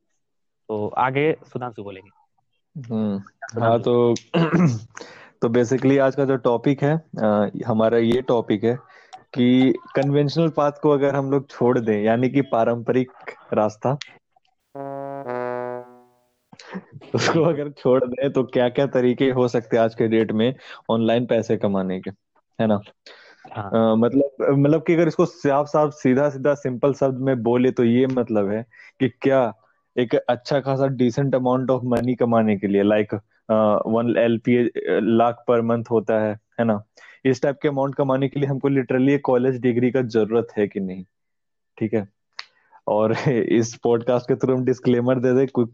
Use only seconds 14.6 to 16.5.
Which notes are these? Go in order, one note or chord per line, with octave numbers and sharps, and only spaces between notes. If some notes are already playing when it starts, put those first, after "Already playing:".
C#3
B2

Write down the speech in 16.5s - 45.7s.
उसको अगर छोड़ दें तो क्या क्या तरीके हो सकते हैं आज के डेट में ऑनलाइन पैसे कमाने के है ना? हाँ। मतलब मतलब कि अगर इसको साफ़ साफ़ सीधा सीधा सिंपल शब्द में बोले तो ये मतलब है कि क्या एक अच्छा खासा डिसेंट अमाउंट ऑफ़ मनी कमाने के लिए like one L lakh per month होता है है ना? इस टाइप के अमाउंट कमाने के लिए हमको लिटरली कॉलेज डिग्री का ज़रूरत है कि नहीं, ठीक है? और इस पॉडकास्ट के थ्रू हम डिस्क्लेमर दे दे